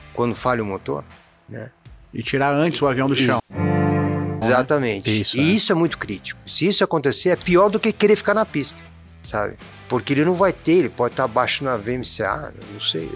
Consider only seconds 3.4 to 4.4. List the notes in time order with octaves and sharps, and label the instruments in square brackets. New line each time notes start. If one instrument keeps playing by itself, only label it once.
[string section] G2 [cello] D3 F3